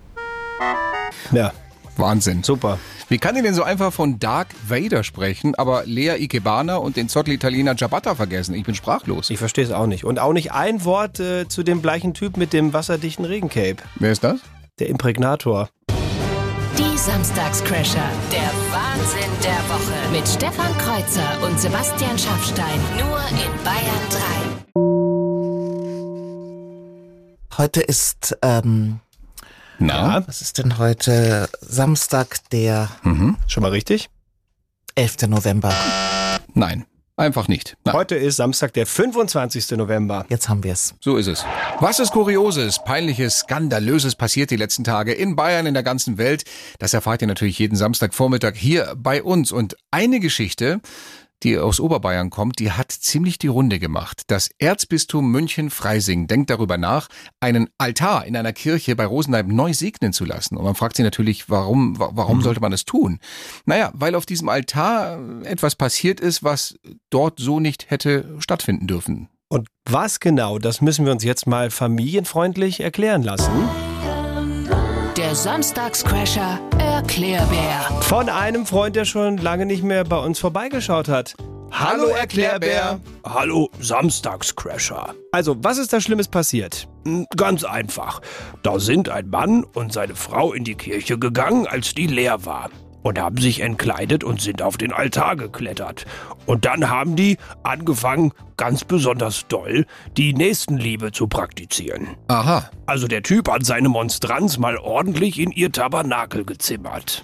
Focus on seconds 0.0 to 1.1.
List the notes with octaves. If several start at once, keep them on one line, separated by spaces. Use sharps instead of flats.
A#4
B3 F#4 D#5 E5 A5 C6
E4 D5
G#4 F#5 A#5